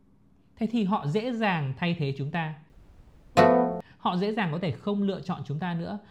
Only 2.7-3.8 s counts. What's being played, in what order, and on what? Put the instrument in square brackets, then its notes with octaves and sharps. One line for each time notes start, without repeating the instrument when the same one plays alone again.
[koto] F3 A3 F#4 [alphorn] B3